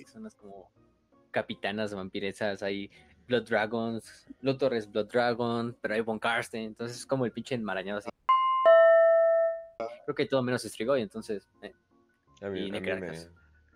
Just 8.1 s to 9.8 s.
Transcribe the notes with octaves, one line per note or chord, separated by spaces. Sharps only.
C6
E5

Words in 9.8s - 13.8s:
Ah. Creo que hay todo menos Strigoy, entonces, eh, A mí, Y a mí me, Necratas.